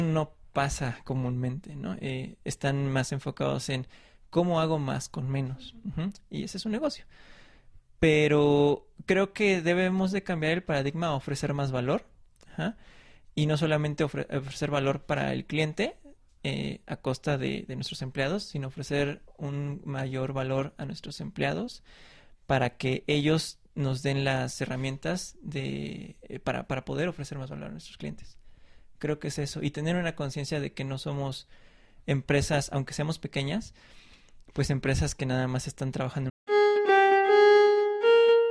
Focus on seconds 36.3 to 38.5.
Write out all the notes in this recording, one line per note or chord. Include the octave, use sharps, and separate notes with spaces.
G#4
G4
G#4
A#4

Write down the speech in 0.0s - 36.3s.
no pasa comúnmente, ¿no? Eh, están más enfocados en cómo hago más con menos. Y ese es un negocio. Pero creo que debemos de cambiar el paradigma a ofrecer más valor. Y no solamente ofrecer valor para el cliente, eh, a costa de, nuestros empleados, sino ofrecer un mayor valor a nuestros empleados para que ellos nos den las herramientas de, eh, para, para poder ofrecer más valor a nuestros clientes. Creo que es eso. Y tener una conciencia de que no somos empresas, aunque seamos pequeñas, pues empresas que nada más están trabajando